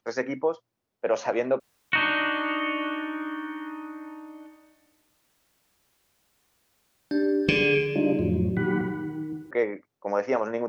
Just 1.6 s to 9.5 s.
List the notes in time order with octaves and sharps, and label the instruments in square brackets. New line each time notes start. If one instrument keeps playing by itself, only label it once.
[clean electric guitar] D4 D#4 F#4
[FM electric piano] D4 [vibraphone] G4
[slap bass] D3 [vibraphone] G#4
[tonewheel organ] D3 G3 G#3 D4 D#4 F4
F2 A2 F3 F#3
A#2 D#3 F#3 G4 F#5 B5
D#3